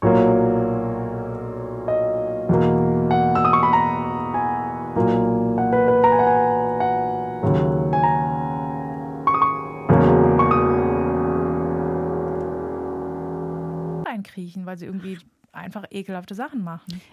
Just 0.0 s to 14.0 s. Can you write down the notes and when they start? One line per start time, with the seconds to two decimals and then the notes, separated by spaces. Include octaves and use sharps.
0.02 B1 A#2 F#3 A#3 C#5
1.88 D#5
2.49 E2 B2 A#3
3.11 F#5
3.35 E6
3.45 D#6
3.53 C#6
3.63 B5
3.73 A#5
4.34 G#5
4.96 B1 A#2 A#3
5.58 F#5
5.73 B4
5.88 B4
6.04 A#5
6.12 G#5
6.19 F#5
6.27 G#5
6.80 F#5
7.43 D#2 C#3 F#3
7.93 G#5
8.03 A#5
9.27 C#6
9.34 D#6
9.42 C#6
9.89 E1 E2 C#3 F#3 A#3
10.39 C#6
10.51 D#6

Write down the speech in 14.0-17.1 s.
reinkriechen, weil sie irgendwie einfach ekelhafte Sachen machen.